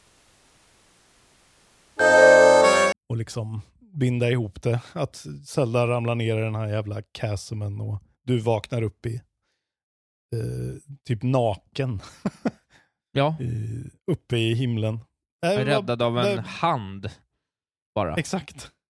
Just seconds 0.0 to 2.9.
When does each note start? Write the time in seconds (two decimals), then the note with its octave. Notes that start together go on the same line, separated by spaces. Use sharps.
1.99 F2 D#4 A4 D#5 G6
2.18 C5 D5
2.63 G3 C#5